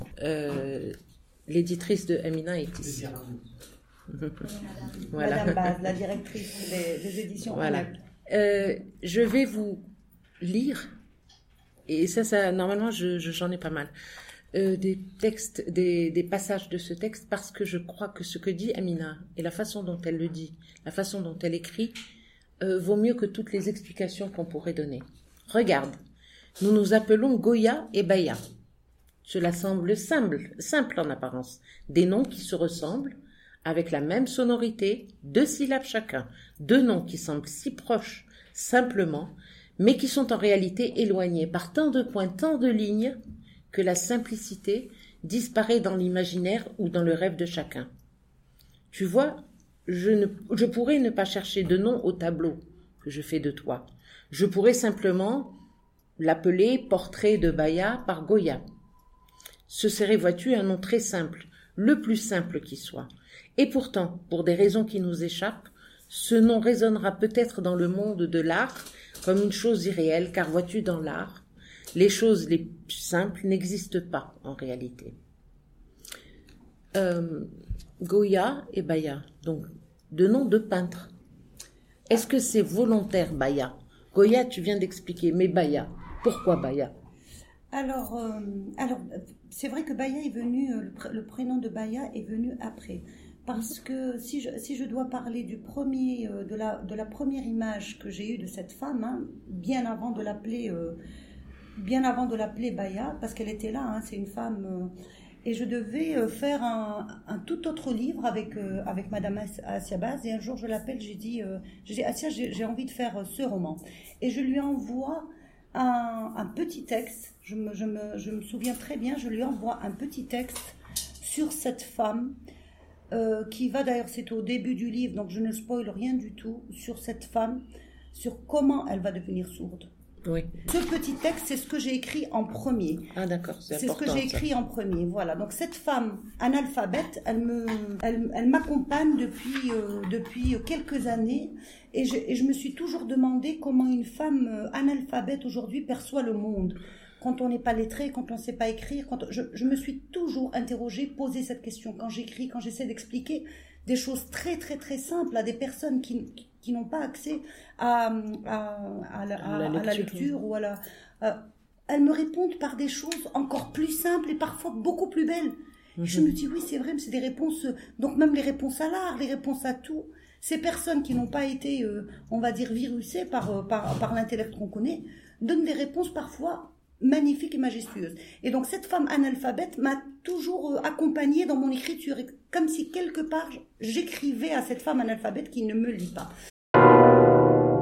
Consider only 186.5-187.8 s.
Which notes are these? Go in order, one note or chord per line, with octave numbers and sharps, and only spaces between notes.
D#2 B2 F4 B4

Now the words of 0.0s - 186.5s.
Euh, L'éditrice de Amina est ici. Voilà. Madame Baz, la directrice des, des éditions. Voilà. Euh, je vais vous lire, et ça, ça normalement, je, je- j'en ai pas mal, euh, des textes, des, des passages de ce texte, parce que je crois que ce que dit Amina et la façon dont elle le dit, la façon dont elle écrit, euh, vaut mieux que toutes les explications qu'on pourrait donner. Regarde, nous nous appelons Goya et Baya. Cela semble simple, simple en apparence. Des noms qui se ressemblent, avec la même sonorité, deux syllabes chacun, deux noms qui semblent si proches, simplement, mais qui sont en réalité éloignés par tant de points, tant de lignes, que la simplicité disparaît dans l'imaginaire ou dans le rêve de chacun. Tu vois, je, ne, je pourrais ne pas chercher de nom au tableau que je fais de toi. Je pourrais simplement l'appeler portrait de Baya par Goya. Ce serait, vois-tu, un nom très simple, le plus simple qui soit. Et pourtant, pour des raisons qui nous échappent, ce nom résonnera peut-être dans le monde de l'art comme une chose irréelle, car vois-tu, dans l'art, les choses les plus simples n'existent pas en réalité. Euh, Goya et Baya, donc deux noms de peintres. Est-ce que c'est volontaire, Baya? Goya, tu viens d'expliquer, mais Baya, pourquoi Baya? Alors, euh, alors c'est vrai que Baya est venu, euh, le, pr- le prénom de Baya est venu après. Parce que si je, si je dois parler du premier, euh, de, la, de la première image que j'ai eue de cette femme, hein, bien avant de l'appeler, bien avant de l'appeler Baya, parce qu'elle était là, hein, c'est une femme, et je devais euh, faire un, un tout autre livre avec euh, avec Madame As- Asia Baz, et un jour je l'appelle, j'ai dit, euh, j'ai dit Asia, j'ai j'ai envie de faire euh, ce roman, et je lui envoie un, un petit texte, je me, je, me, je me souviens très bien, je lui envoie un petit texte sur cette femme, euh, qui va d'ailleurs, c'est au début du livre, donc je ne spoil rien du tout, sur cette femme, sur comment elle va devenir sourde. Oui. Ce petit texte, c'est ce que j'ai écrit en premier. Ah d'accord, c'est C'est ce que j'ai ça. écrit en premier. Voilà. Donc cette femme analphabète, elle me, elle, elle m'accompagne depuis euh, depuis quelques années, et je, et je me suis toujours demandé comment une femme euh, analphabète aujourd'hui perçoit le monde. Quand on n'est pas lettré, quand on ne sait pas écrire, quand je, je me suis toujours interrogée, posé cette question quand j'écris, quand j'essaie d'expliquer. des choses très très très simples à des personnes qui, qui n'ont pas accès à, à, la, lecture, ou à la... Euh, elles me répondent par des choses encore plus simples et parfois beaucoup plus belles. Je mhm. me dis oui, c'est vrai, mais c'est des réponses. Donc même les réponses à l'art, les réponses à tout. Ces personnes qui n'ont pas été, euh, on va dire, virusées par, euh, par, par l'intellect qu'on connaît, donnent des réponses parfois magnifiques et majestueuses. Et donc cette femme analphabète m'a toujours euh, accompagnée dans mon écriture, comme si quelque part j'écrivais à cette femme analphabète qui ne me lit pas.